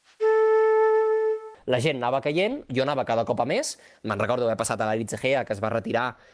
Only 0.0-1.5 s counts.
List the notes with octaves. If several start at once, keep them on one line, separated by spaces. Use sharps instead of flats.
A4